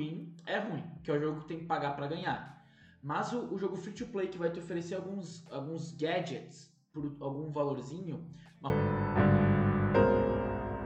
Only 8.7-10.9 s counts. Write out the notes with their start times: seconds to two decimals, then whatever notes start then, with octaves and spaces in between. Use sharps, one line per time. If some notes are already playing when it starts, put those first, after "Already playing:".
Already playing: G#1 G2 D3 A4 B4
9.16 G#1 G2 D3
9.94 C2 B2 G#3 C#4 A#4 C5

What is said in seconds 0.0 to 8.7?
win é ruim, que é o jogo que tem que pagar pra ganhar. Mas o, o jogo free to play que vai te oferecer alguns, alguns gadgets por algum valorzinho, uma